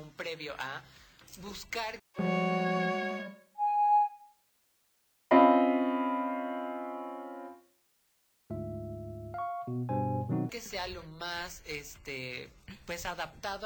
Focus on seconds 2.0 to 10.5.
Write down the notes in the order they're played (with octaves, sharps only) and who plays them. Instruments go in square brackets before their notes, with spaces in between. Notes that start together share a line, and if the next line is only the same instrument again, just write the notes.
[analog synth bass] F3 [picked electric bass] G3 G#3 [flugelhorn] F#4 [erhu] C#5
[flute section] G#5
[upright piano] C4 C#4 F4 D#5 F5 B5
[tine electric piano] D2 G#2 F4 E5
F5 C#6
B2
G1 G2 B2 G3 C5 G#5
B2 D#3 F#3 C4 D#4 F#4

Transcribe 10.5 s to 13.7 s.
que sea lo más, este, pues adaptado